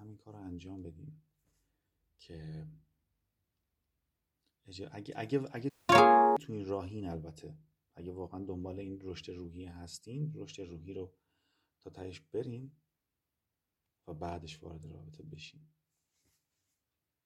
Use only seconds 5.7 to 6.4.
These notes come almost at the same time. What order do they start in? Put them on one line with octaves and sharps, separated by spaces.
F4 C#5 A#3 G#4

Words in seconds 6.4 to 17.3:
تو این راهین البته. اگه واقعا دنبال این رشد روحی هستین رشد روحی رو تا تهش برین و بعدش وارد رابطه بشین.